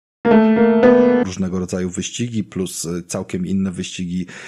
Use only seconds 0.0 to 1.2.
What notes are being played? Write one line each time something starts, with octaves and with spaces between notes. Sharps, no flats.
A#3
A3
A#3
B3